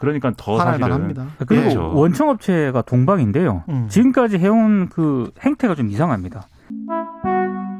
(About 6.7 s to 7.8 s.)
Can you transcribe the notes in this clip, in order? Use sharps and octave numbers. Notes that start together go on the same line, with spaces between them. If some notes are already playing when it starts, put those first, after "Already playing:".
Already playing: A3 C#4
E4
G3 B3 F#4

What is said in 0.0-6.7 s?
그러니까 더 사실은 만합니다. 그리고 그렇죠. 원청 업체가 동방인데요. 음. 지금까지 해온 그 행태가 좀 이상합니다.